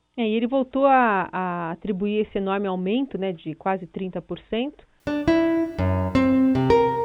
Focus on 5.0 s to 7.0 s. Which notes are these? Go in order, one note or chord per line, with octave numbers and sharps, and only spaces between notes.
D4
E4
F#2
C4
C3
A#4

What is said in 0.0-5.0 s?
É, e ele voltou a, a, atribuir esse enorme aumento né, de quase 30%